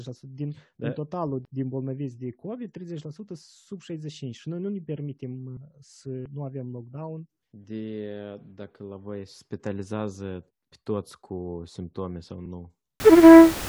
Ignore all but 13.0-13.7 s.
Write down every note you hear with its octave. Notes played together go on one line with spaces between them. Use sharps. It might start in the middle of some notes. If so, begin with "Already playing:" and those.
A4
E4
F4
E4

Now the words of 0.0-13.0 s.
din, da. din totalul din bolnaviți de COVID, 30% sub 65 și noi nu ne permitem uh, să nu avem lockdown. De dacă la voi spitalizează pe toți cu simptome sau nu?